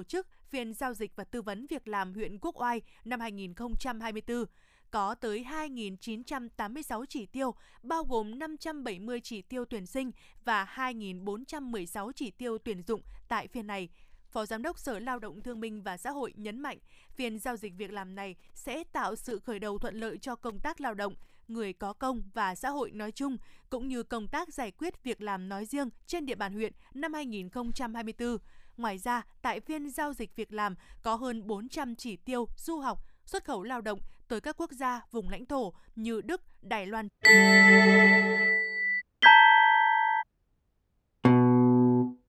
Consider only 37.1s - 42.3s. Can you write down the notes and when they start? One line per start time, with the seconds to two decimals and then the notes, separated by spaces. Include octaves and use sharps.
37.25 G3 A4 E5 B6
39.22 A5 A#5 G6 G#6 B6 G7
41.25 B2